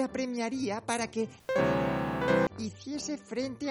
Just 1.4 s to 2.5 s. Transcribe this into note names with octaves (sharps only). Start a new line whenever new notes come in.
C5
D2 C3 E3 G3 C#5
B4
C3 E3 G3 C5